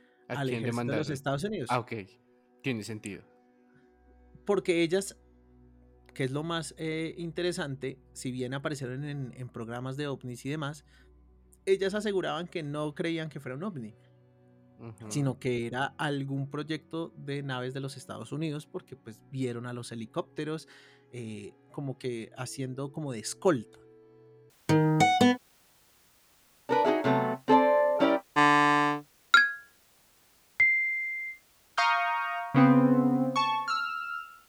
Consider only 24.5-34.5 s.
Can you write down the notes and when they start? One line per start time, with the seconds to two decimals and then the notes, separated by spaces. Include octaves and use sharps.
24.69 D#3
25.00 F#5
25.21 B3
26.69 D4 A#4 B4
26.84 D#4 F#4 G#4 E5
27.04 C3 F#3 A3 B3
27.48 C4 A4 C5 D5
28.00 G3 C#4 E4 A#4 D5 G5
28.37 D3
29.34 F6 G#6
30.60 C7
31.77 F5 A#5 C#6 D#6 F6 G6
32.54 C#3 B3 C4
33.36 A5 C#6
33.68 E6 F6